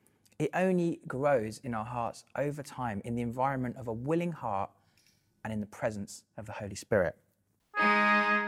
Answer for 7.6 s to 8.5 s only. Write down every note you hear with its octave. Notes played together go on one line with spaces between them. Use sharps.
G#3 D#4 G#4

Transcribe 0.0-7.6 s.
it only grows in our hearts over time in the environment of a willing heart and in the presence of the Holy Spirit.